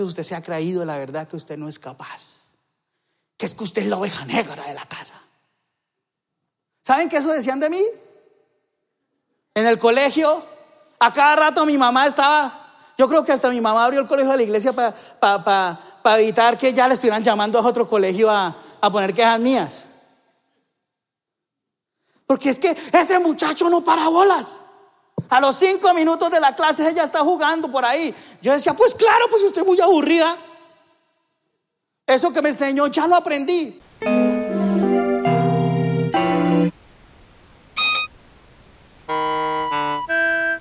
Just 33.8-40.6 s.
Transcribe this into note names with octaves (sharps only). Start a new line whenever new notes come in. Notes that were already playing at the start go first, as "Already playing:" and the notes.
G#3 B3 A4 D#5
G3 E4 F4
B3 G4 D5 F5
C3 E3 A#4 F5
F3 D4 E4 F4 B4 C#5 G5
D#6
D#3 B5
D3
E4 G6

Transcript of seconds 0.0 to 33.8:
usted se ha creído la verdad que usted no es capaz? Que es que usted es la oveja negra de la casa. ¿Saben qué eso decían de mí? En el colegio, a cada rato mi mamá estaba, yo creo que hasta mi mamá abrió el colegio de la iglesia para evitar que ya le estuvieran llamando a otro colegio a, a poner quejas mías. Porque es que ese muchacho no para bolas. A los cinco minutos de la clase ella está jugando por ahí. Yo decía, pues claro, pues usted es muy aburrida. Eso que me enseñó ya lo aprendí.